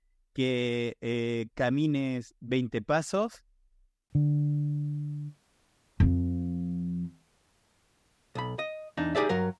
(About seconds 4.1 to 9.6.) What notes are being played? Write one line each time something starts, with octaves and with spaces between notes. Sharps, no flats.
D3
F2 F3
B1 B5
D#5
E2 D4 D#4
D#4 G4 G#4 D5 E5
G2 F#3 A#4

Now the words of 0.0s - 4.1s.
que eh, camines 20 pasos,